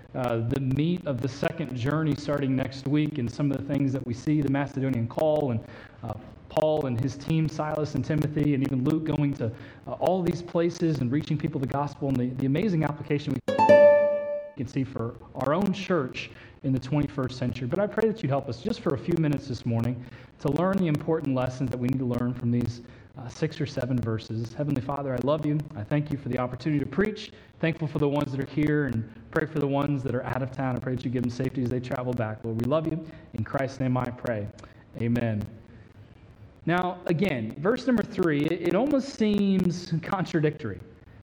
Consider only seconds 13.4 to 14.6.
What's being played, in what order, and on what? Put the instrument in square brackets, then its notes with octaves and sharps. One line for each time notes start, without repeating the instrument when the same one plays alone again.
[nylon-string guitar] C#5
A5
D5